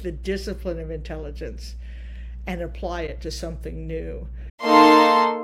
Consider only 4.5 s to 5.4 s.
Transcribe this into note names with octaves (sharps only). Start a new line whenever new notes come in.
A#3 D#4 A4 C6